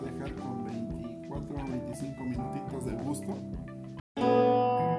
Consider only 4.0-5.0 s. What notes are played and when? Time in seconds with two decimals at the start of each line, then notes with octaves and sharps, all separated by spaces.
4.17 A#2 G#3 B3 C#4 A4 G#5
4.77 E3 G#5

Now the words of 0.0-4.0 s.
dejar con 24 o 25 minutitos de gusto.